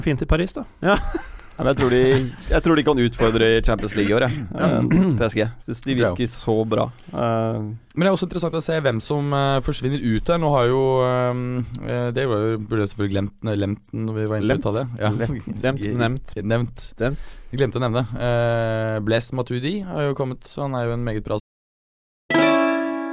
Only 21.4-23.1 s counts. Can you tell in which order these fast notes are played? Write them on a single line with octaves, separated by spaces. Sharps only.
E5 E4 C#4 D5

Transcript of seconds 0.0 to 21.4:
han fint i Paris, da. Ja, men jeg, tror de, jeg tror de kan utfordre i Champions League i år, jeg. Eh, PSG. Syns de virker så bra. Eh, Men det er også interessant å se hvem som eh, forsvinner ut her. Nå har jo Det burde jeg selvfølgelig glemt, glemt når vi var inne Lemt. på det. Ja. Glemt, nevnt. Nevnt. Nevnt. Glemte å nevne. Uh, Blaise Matuidi har jo kommet. så Han er jo en meget bra